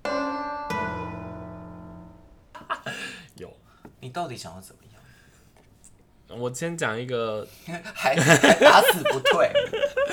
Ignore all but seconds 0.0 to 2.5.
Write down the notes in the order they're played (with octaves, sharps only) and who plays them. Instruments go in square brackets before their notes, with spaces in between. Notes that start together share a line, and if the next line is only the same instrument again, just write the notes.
[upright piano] C#4 C5 C6 [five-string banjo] D4
[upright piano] F1 A2 [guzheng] B4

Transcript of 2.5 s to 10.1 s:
有。你到底想要怎么样？我先讲一个， 还还 打死不退。